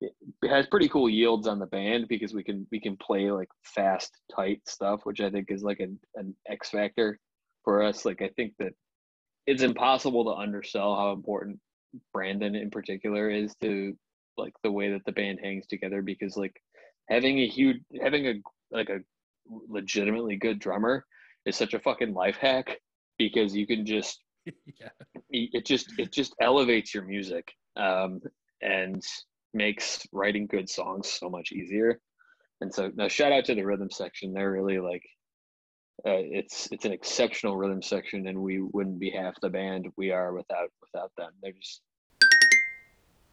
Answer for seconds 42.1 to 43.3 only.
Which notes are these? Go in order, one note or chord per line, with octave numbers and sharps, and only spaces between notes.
G6
A#6
A#6
C7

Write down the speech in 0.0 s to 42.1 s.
has pretty cool yields on the band because we can we can play like fast tight stuff, which I think is like an, an X factor for us. Like I think that it's impossible to undersell how important Brandon in particular is to like the way that the band hangs together because like having a huge having a like a legitimately good drummer is such a fucking life hack because you can just yeah. it just it just elevates your music um, and makes writing good songs so much easier. And so, now shout out to the rhythm section. They're really like uh, it's it's an exceptional rhythm section, and we wouldn't be half the band we are without without them. They're just